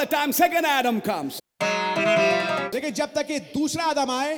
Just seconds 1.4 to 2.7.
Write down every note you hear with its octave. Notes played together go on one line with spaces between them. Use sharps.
F#3 G#3 D#4
G3 E4
G#3
F3 G3
F4
E4
D#4
C#4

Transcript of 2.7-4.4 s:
लेकिन जब तक ये दूसरा आदम आए